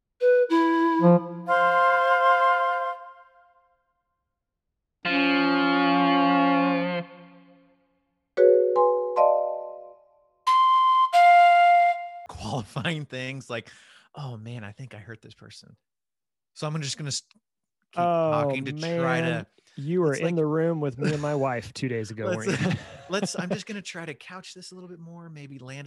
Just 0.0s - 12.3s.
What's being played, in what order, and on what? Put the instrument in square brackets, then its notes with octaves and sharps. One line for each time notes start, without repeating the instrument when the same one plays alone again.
[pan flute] B4
E4
[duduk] F3
[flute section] C5 F5 C6
[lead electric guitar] F3 [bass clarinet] C#4
[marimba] F#4 G#4 B4 C#5
B4 G#5 C6
D5 D#5 F5 A5 C6
[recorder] C6
F5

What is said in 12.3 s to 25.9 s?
qualifying things like, oh man, I think I hurt this person. So I'm just going to keep oh, talking to man. try to. You were in like, the room with me and my wife two days ago, let's, weren't you? let's, I'm just going to try to couch this a little bit more, maybe land